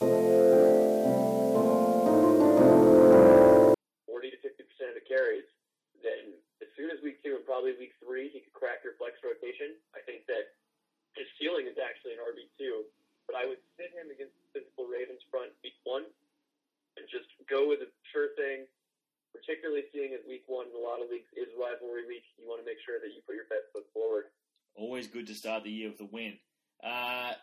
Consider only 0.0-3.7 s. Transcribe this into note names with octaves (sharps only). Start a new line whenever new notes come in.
C3 F3 A3 D#5
D#5
D3 A3 G4
C3 G3
A#2 F3 A3 F4
A2 A3 D#4
F4
D4
C3 F3 A3 D#4
F4
D#4
D#4
A2 G3